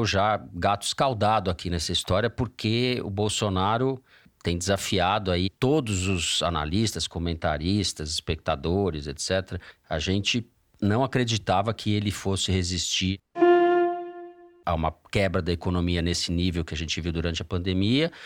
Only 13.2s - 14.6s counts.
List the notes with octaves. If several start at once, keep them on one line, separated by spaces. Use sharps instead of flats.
F4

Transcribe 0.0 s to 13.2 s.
já gato escaldado aqui nessa história, porque o Bolsonaro tem desafiado aí todos os analistas, comentaristas, espectadores, etc. A gente não acreditava que ele fosse resistir